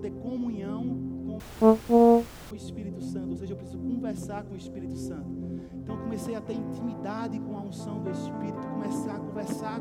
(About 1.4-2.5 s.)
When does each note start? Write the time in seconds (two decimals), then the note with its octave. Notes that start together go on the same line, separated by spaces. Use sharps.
1.62 A3
1.90 A#3